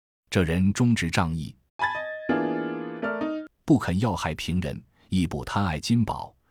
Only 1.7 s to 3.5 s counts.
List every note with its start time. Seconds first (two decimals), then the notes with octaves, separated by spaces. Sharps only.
1.79 G#5 A5 B5 G#6 A6
1.95 D#5
2.29 E3 A#3 B3 D4 F4 G#4
3.02 A3 A#4 D5 F6
3.21 D#4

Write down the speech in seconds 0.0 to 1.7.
这人忠直仗义，